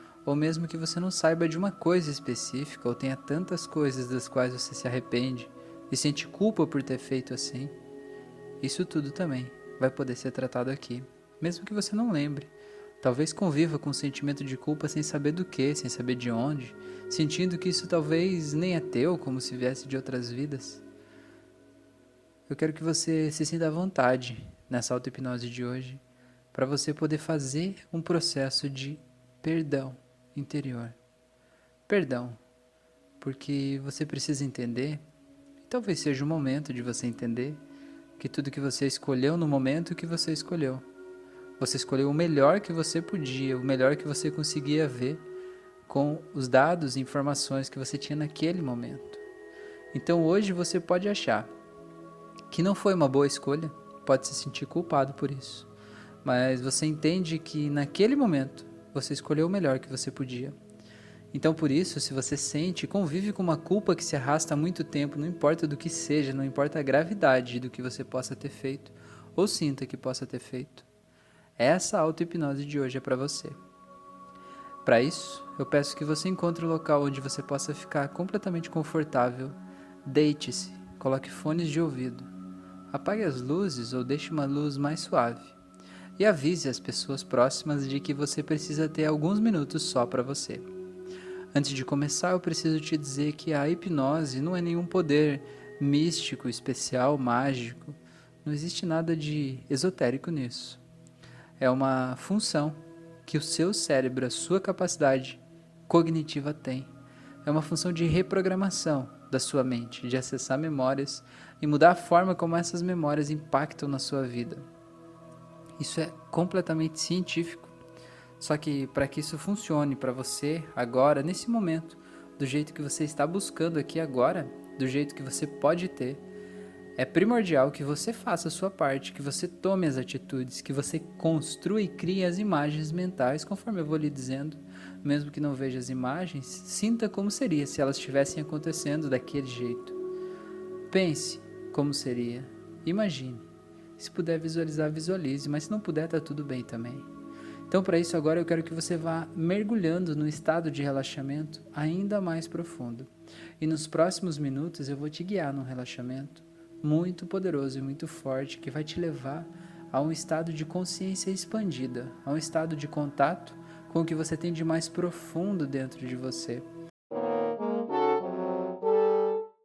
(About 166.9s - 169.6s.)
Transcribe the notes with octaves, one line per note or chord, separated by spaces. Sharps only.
A#2 D#3 A#3 B3 C#5
G#3 A#3
C#3 D#4 F#4 A4
F2 C3 F#3
G3 G#4 A4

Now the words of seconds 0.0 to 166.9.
ou mesmo que você não saiba de uma coisa específica ou tenha tantas coisas das quais você se arrepende e sente culpa por ter feito assim, isso tudo também vai poder ser tratado aqui, mesmo que você não lembre. Talvez conviva com o sentimento de culpa sem saber do que, sem saber de onde, sentindo que isso talvez nem é teu, como se viesse de outras vidas. Eu quero que você se sinta à vontade nessa auto-hipnose de hoje, para você poder fazer um processo de perdão interior. Perdão, porque você precisa entender, e talvez seja o momento de você entender, que tudo que você escolheu no momento que você escolheu você escolheu o melhor que você podia, o melhor que você conseguia ver com os dados e informações que você tinha naquele momento. Então hoje você pode achar que não foi uma boa escolha, pode se sentir culpado por isso, mas você entende que naquele momento você escolheu o melhor que você podia. Então, por isso, se você sente, convive com uma culpa que se arrasta há muito tempo, não importa do que seja, não importa a gravidade do que você possa ter feito ou sinta que possa ter feito, essa auto-hipnose de hoje é para você. Para isso, eu peço que você encontre um local onde você possa ficar completamente confortável. Deite-se, coloque fones de ouvido, apague as luzes ou deixe uma luz mais suave. E avise as pessoas próximas de que você precisa ter alguns minutos só para você. Antes de começar, eu preciso te dizer que a hipnose não é nenhum poder místico, especial, mágico. Não existe nada de esotérico nisso é uma função que o seu cérebro, a sua capacidade cognitiva tem. É uma função de reprogramação da sua mente, de acessar memórias e mudar a forma como essas memórias impactam na sua vida. Isso é completamente científico. Só que para que isso funcione para você agora, nesse momento, do jeito que você está buscando aqui agora, do jeito que você pode ter, é primordial que você faça a sua parte, que você tome as atitudes, que você construa e crie as imagens mentais, conforme eu vou lhe dizendo. Mesmo que não veja as imagens, sinta como seria se elas estivessem acontecendo daquele jeito. Pense como seria. Imagine. Se puder visualizar, visualize, mas se não puder, tá tudo bem também. Então, para isso, agora eu quero que você vá mergulhando no estado de relaxamento ainda mais profundo. E nos próximos minutos eu vou te guiar no relaxamento muito poderoso e muito forte que vai te levar a um estado de consciência expandida, a um estado de contato com o que você tem de mais profundo dentro de você,